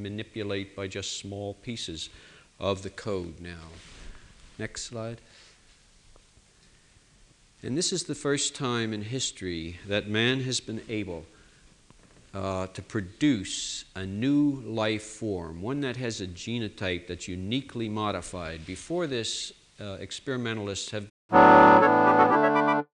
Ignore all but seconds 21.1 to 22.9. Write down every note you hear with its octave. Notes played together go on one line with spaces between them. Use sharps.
A2 F#3 B3 D4
A2 E3 B3 D4 A4 C#5
G4 B4
F#4 A4
D3 A3 D4 E4 G4
C#5 E5
B5 D6
B5 D6